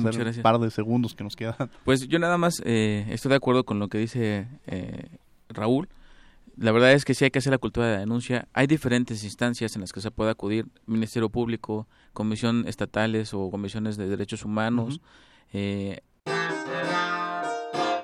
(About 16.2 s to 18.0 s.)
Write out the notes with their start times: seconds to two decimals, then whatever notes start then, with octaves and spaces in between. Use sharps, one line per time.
16.26 E3 A3 G4
16.49 D#4
16.65 C3 E3 G3
16.83 F3 A3 D#4
17.43 A#4
17.73 G#2 A#3 F4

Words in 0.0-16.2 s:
hacer un par de segundos que nos quedan? Pues yo nada más eh, estoy de acuerdo con lo que dice eh, Raúl. La verdad es que sí hay que hacer la cultura de la denuncia. Hay diferentes instancias en las que se puede acudir, Ministerio Público, Comisión Estatales o Comisiones de Derechos Humanos, eh,